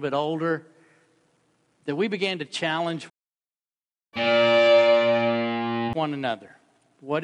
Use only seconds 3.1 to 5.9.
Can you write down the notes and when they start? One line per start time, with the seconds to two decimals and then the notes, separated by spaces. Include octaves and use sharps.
4.16 A#2 D5